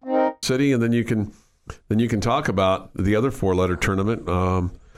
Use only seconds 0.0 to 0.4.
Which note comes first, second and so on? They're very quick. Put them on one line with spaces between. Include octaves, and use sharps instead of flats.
C4 D#4 A#4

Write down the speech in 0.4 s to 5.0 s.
City, and then you can then you can talk about the other four letter tournament um,